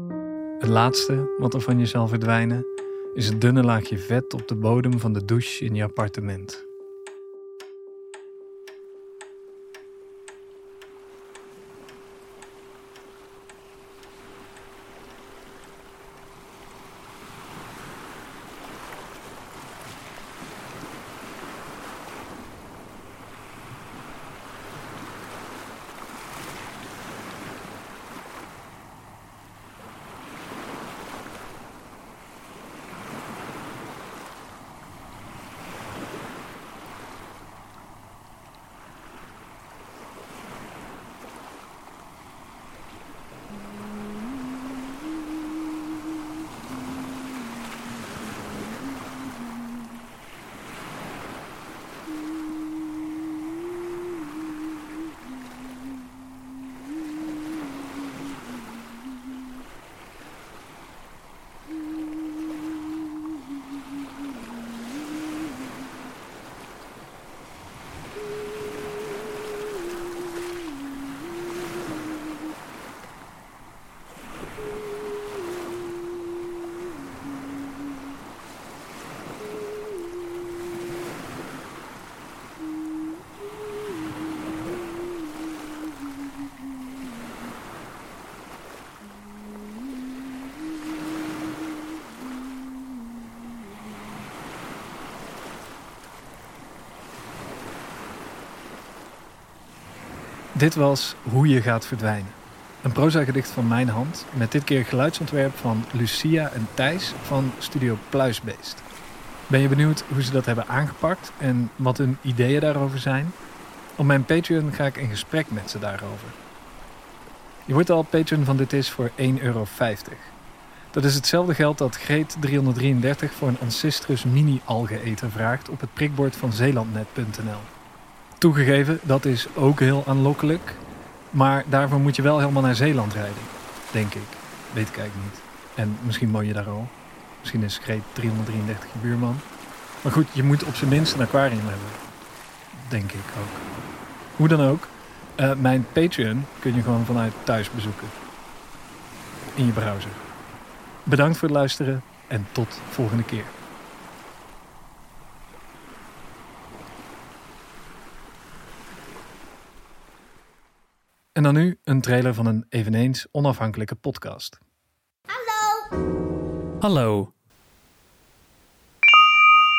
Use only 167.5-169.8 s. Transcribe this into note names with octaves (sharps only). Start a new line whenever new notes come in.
D7
F7
D#6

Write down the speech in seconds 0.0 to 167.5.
Het laatste wat er van je zal verdwijnen is het dunne laagje vet op de bodem van de douche in je appartement. Dit was Hoe je gaat verdwijnen. Een proza-gedicht van mijn hand, met dit keer geluidsontwerp van Lucia en Thijs van Studio Pluisbeest. Ben je benieuwd hoe ze dat hebben aangepakt en wat hun ideeën daarover zijn? Op mijn Patreon ga ik in gesprek met ze daarover. Je wordt al Patreon van dit is voor 1,50 euro. Dat is hetzelfde geld dat Greet 333 voor een Ancistrus mini-algeëter vraagt op het prikbord van zeelandnet.nl. Toegegeven, dat is ook heel aanlokkelijk. Maar daarvoor moet je wel helemaal naar Zeeland rijden. Denk ik. Weet ik eigenlijk niet. En misschien woon je daar al. Misschien is Greet 333 je buurman. Maar goed, je moet op zijn minst een aquarium hebben. Denk ik ook. Hoe dan ook, uh, mijn Patreon kun je gewoon vanuit thuis bezoeken. In je browser. Bedankt voor het luisteren en tot volgende keer. En dan nu een trailer van een eveneens onafhankelijke podcast. Hallo. Hallo,